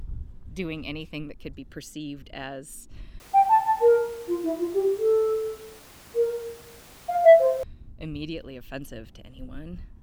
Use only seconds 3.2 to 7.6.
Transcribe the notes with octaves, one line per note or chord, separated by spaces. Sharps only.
G5
A5
A5
A#4
F4
E4
F4
G4
A4
A#4
F5
E5
C5